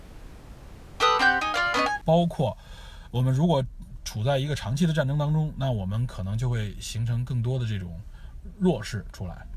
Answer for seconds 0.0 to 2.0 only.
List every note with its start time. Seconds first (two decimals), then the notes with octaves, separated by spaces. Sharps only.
1.00 G4 A4 B4 D#6
1.19 C4 G4 F#5 G6
1.41 D#4 G#5
1.54 F4 D5 F5
1.74 B3 C#4 A4 D#5
1.86 G#5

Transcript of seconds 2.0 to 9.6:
包括我们如果处在一个长期的战争当中，那我们可能就会形成更多的这种弱势出来。